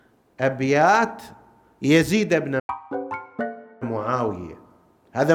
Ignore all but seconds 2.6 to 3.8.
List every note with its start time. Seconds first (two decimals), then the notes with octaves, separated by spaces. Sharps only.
2.69 G5 A#5 B5 C#6 D#6
2.91 C#4 G4 B4 C5 F#5
3.11 A5 C6 F6 C#7
3.39 A#3 A4 D5 F5 F#6 A#6